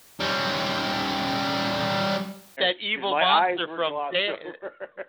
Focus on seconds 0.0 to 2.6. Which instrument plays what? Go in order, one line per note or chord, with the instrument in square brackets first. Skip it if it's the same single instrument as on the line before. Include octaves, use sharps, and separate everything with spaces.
[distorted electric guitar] G3 C#4